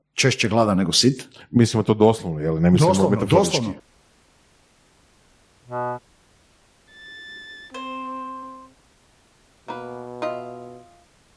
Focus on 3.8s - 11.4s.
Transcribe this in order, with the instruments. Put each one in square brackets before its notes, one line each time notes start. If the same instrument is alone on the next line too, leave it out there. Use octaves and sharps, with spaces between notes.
[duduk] B2
[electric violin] A6
[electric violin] C4 [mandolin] C5
[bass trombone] B2 [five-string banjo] A#3 B4
[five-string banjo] F4 D#5 E5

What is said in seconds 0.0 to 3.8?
češće gladan nego sit. Mislimo to doslovno, jel? Ne mislimo Doslovno, doslovno.